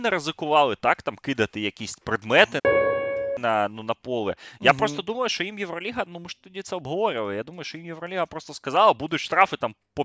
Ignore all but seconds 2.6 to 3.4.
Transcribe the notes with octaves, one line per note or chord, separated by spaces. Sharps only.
C#5